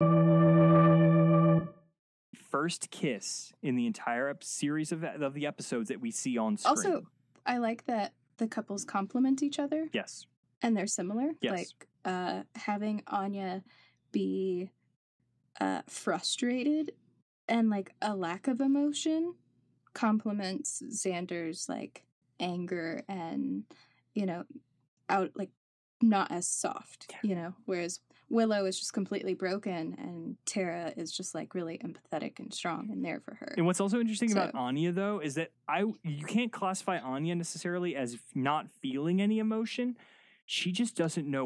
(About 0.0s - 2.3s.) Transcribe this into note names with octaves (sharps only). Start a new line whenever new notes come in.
E3 D5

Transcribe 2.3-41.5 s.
first kiss in the entire ep- series of, of the episodes that we see on screen. Also, I like that the couples complement each other. yes, and they're similar. Yes. Like uh, having Anya be uh, frustrated and like a lack of emotion complements Xander's like anger and you know out like not as soft. You know, whereas Willow is just completely broken and Tara is just like really empathetic and strong and there for her. and what's also interesting about Anya though is that I you can't classify Anya necessarily as not feeling any emotion. She just doesn't know